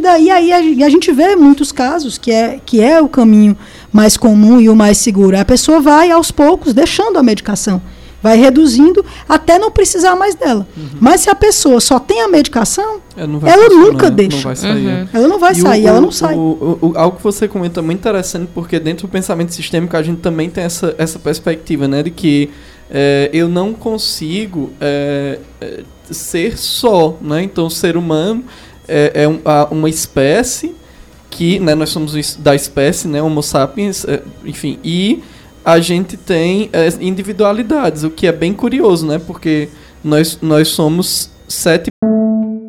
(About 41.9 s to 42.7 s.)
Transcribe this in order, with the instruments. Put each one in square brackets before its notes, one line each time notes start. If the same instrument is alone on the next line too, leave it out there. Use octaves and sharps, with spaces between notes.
[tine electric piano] A3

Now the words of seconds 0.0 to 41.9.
daí, aí a, gente vê muitos casos que é, que é o caminho mais comum e o mais seguro. A pessoa vai aos poucos deixando a medicação, vai reduzindo até não precisar mais dela. Uhum. Mas se a pessoa só tem a medicação, ela, ela nunca deixa. Não vai sair. Uhum. Ela não vai e sair, o, ela não o, sai. O, algo que você comenta muito interessante, porque dentro do pensamento sistêmico a gente também tem essa, essa perspectiva, né, de que é, eu não consigo é, é, ser só, né? Então, o ser humano é, é um, uma espécie que, né, nós somos da espécie, né, Homo sapiens, é, enfim, e a gente tem é, individualidades, o que é bem curioso, né, porque nós, nós somos 7